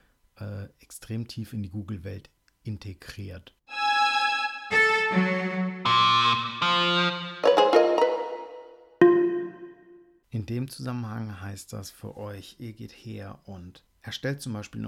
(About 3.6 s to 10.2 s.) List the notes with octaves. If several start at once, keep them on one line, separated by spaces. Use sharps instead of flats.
G#5 E6 G#6
A4
F#3
A#2
F3
B4 C#5 D#5
G#3 G#4 C5
F4 A#4 D#5
B4 A#5
F4